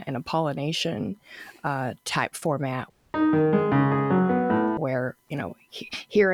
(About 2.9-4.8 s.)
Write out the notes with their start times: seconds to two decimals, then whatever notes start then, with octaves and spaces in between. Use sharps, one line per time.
3.14 D#4
3.33 D#3
3.53 G#3
3.72 C#3
3.92 G#4
4.10 F#3
4.29 B3
4.50 A2